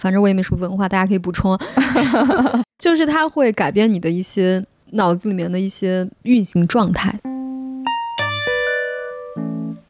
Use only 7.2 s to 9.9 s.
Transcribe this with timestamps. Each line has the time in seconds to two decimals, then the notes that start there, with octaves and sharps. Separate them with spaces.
7.25 C4
7.87 A#5
8.19 G#2 D5
8.47 A#1 B4
8.67 D#5 F#6
9.36 E3 A3 C#4